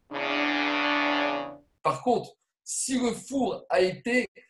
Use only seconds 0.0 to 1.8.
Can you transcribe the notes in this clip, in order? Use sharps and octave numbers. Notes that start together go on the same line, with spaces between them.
E2 C#3 D4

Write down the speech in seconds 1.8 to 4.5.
Par contre, si le four a été